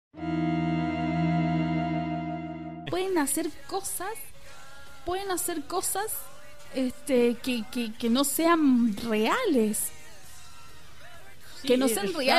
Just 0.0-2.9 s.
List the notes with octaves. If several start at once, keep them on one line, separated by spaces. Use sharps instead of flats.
E2 D#4 E4 F5